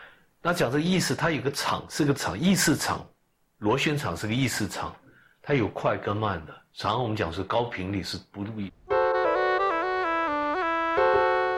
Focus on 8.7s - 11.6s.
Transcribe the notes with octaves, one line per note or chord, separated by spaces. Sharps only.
F#4 A4 C5
F#4
E4 B4 D5
F#4
G4
E4
F#4
E4
D4
F#4
E4
F#4 A4 C5
A4 C5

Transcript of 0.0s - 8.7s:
那讲这个意识，它有个场，是个场，意识场，螺旋场是个意识场，它有快跟慢的。常常我们讲是高频率是不